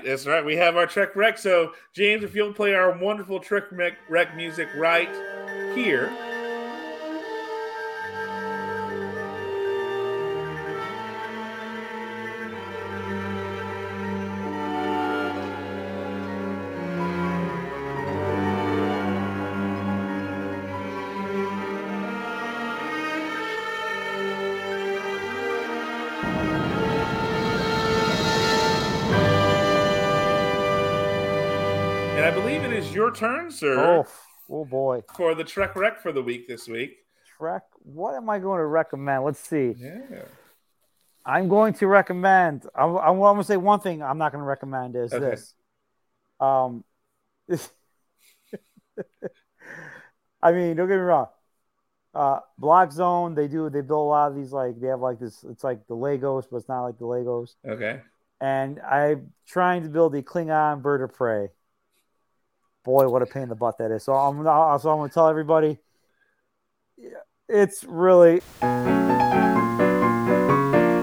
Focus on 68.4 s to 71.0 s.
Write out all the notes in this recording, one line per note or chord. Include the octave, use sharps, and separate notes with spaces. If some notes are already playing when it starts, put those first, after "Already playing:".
B2 G#5
F#3 A3 C#4
B2 A5
G#5
F#3 A3 C#4 G5
G#5
A#2 C6
F#3 B3 D4
A#2 C6
F#3 B3 D4
C#3 C#6
F3 A#3 D4